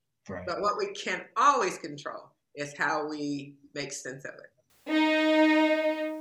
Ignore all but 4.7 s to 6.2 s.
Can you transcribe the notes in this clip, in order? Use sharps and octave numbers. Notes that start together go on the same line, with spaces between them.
D#4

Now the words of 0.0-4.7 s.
Right. But what we can always control is how we make sense of it,